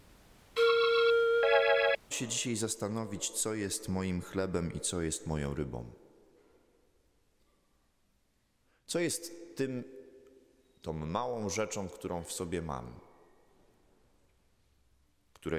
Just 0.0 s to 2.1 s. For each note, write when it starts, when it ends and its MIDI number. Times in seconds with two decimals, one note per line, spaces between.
0.57 1.90 70
0.57 1.10 85
0.57 1.10 88
1.43 1.95 73
1.43 1.95 76
1.43 1.95 80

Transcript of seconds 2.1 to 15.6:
się dzisiaj zastanowić, co jest moim chlebem i co jest moją rybą. Co jest tym, tą małą rzeczą, którą w sobie mam, która